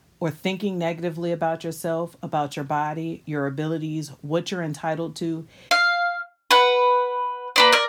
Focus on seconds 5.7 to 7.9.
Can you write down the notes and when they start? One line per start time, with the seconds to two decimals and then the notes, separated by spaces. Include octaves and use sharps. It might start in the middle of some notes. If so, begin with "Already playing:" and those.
5.71 F5
6.51 B4 F#5
7.56 A#3 B4 D5
7.72 A#4 D5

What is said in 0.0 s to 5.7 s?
or thinking negatively about yourself, about your body, your abilities, what you're entitled to,